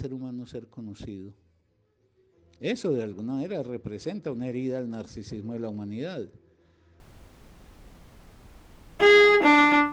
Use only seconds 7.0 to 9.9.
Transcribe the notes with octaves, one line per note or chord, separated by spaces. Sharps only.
G#4
D4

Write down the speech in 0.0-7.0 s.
ser humano ser conocido. Eso de alguna manera representa una herida al narcisismo de la humanidad.